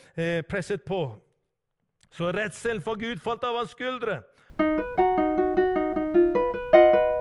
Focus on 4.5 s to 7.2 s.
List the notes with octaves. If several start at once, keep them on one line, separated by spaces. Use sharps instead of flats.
D#4
B4
F#4 F#5 A#5
D#4
F#4
F#4
D#4
D#4
F4
B4
B4
F4 D#5 F#5
B4